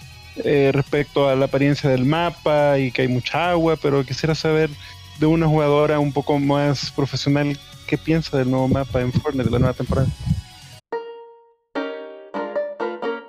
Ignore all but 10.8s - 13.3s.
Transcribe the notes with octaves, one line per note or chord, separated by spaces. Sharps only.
A#4
C#4 D#4 G4 A#4
G#3 D4 E4 F4 A#4
D5
A3 F4 A#4 B4
A#3 C#4 A#4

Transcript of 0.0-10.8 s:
eh, respecto a la apariencia del mapa y que hay mucha agua, pero quisiera saber de una jugadora un poco más profesional qué piensa del nuevo mapa en Fortnite de la nueva temporada.